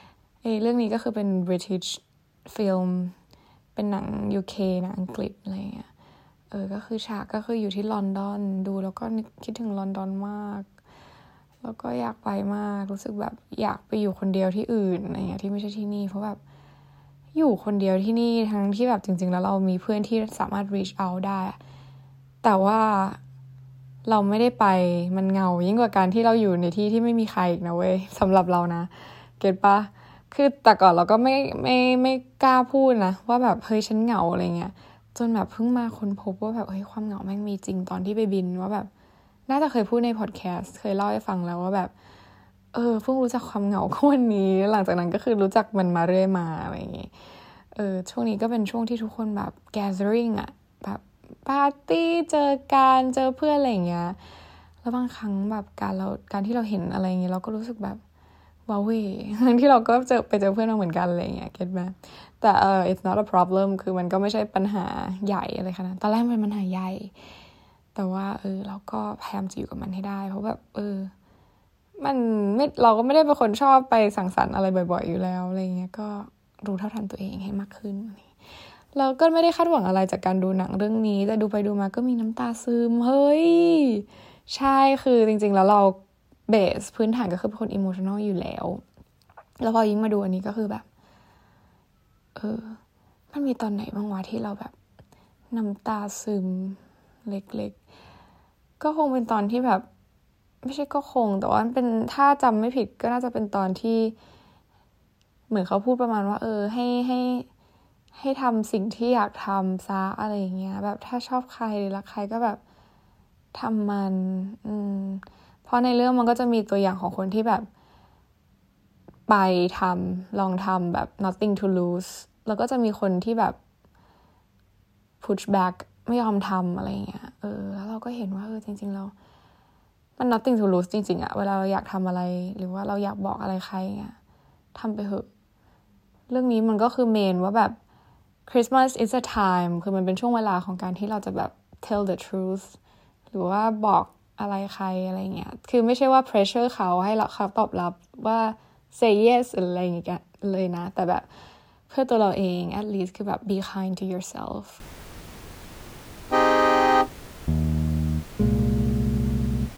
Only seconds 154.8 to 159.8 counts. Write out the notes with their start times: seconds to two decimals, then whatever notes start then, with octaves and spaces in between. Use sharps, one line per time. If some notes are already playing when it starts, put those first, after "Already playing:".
156.32 C4 D#4 G4 G#4 D#5 G5
157.48 D#2
158.39 C2 A#2 G#3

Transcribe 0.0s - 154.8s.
ไอเรื่องนี้ก็คือเป็น British film เป็นหนัง UK หนังอังกฤษอะไรเงี้ย เออ ก็คือฉากก็คืออยู่ที่ลอนดอนดูแล้วก็คิดถึงลอนดอนมากแล้วก็อยากไปมากรู้สึกแบบอยากไปอยู่คนเดียวที่อื่นอะไรเงี้ยที่ไม่ใช่ที่นี่เพราะแบบ อยู่คนเดียวที่นี่ทั้งที่แบบจริง ๆ แล้วเรามีเพื่อนที่สามารถ reach out ได้ แต่ว่าเราไม่ได้ไปมันเงายิ่งกว่าการที่เราอยู่ในที่ที่ไม่มีใครอีกนะเว้ยสำหรับเรานะเก็ตปะคือแต่ก่อนเราก็ไม่ไม่ไม่กล้าพูดนะ ว่าแบบเฮ้ยฉันเหงาอะไรเงี้ยจนแบบเพิ่งมาค้นพบว่าแบบเฮ้ยความเหงาแม่งมีจริงตอนที่ไปบินว่าแบบน่าจะเคยพูดในพอดแคสต์เคยเล่าให้ฟังแล้วว่าแบบเออเพิ่งรู้จักความเหงาก็วันนี้ หลังจากนั้นก็คือรู้จักมันมาเรื่อยมาอะไรอย่างเงี้ย เออช่วงนี้ก็เป็นช่วงที่ทุกคนแบบ gathering อะ แบบปาร์ตี้เจอการเจอเพื่อนอะไรอย่างเงี้ยแล้วบางครั้งแบบการเราการที่เราเห็นอะไรอย่างเงี้ยเราก็รู้สึกแบบว้าวเว่ทั้งที่เราก็เจอไปเจอเพื่อนเราเหมือนกันอะไรเงี้ยเก็ตไหม แต่เออ it's not a problem คือมันก็ไม่ใช่ปัญหา ใหญ่อะไรขนาดตอนแรกมันเป็นปัญหาใหญ่แต่ว่าเออเราก็พยายามจะอยู่กับมันให้ได้ เพราะแบบเออมันไม่เราก็ไม่ได้เป็นคนชอบไปสังสรรค์อะไรบ่อย ๆ อยู่แล้วอะไรเงี้ยก็รู้เท่าทันตัวเองให้มากขึ้นเราก็ไม่ได้คาดหวังอะไรจากการดูหนังเรื่องนี้ แต่ดูไปดูมาก็มีน้ำตาซึมเฮ้ยใช่คือจริง ๆ แล้วเราเบสพื้นฐานก็คือเป็นคนอิโมชันอลอยู่แล้วแล้วพอยิ่งมาดูอันนี้ก็คือแบบเออมันมีตอนไหนบ้างวะที่เราแบบน้ำตาซึมเล็กๆ ก็คงเป็นตอนที่แบบไม่ใช่ก็คง แต่ว่าเป็นถ้าจำไม่ผิดก็น่าจะเป็นตอนที่เหมือนเขาพูดประมาณว่า เออ ให้ให้ให้ทำสิ่งที่อยากทำซะอะไรอย่างเงี้ย แบบถ้าชอบใครหรือรักใครก็แบบทำมันอืมเพราะในเรื่องมันก็จะมีตัวอย่างของคนที่แบบไป ทำลองทำแบบ nothing to lose แล้วก็จะมีคนที่แบบ push back ไม่ยอมทำอะไรเงี้ย เออ แล้วเราก็เห็นว่าเออจริง ๆ เรา มัน nothing to lose จริง ๆอะเวลาเราอยากทำอะไร หรือว่าเราอยากบอกอะไรใครอะทำไปเถอะเรื่องนี้มันก็คือเมนว่าแบบ Christmas is a time คือมันเป็นช่วงเวลาของการที่เราจะแบบ tell the truth หรือว่าบอก อะไรใครอะไรเงี้ย คือไม่ใช่ว่า pressure เขาให้เขาตอบรับ ว่า say yes อะไรอย่างเงี้ยเลยนะ แต่แบบ เพื่อตัวเราเอง at least คือแบบ be kind to yourself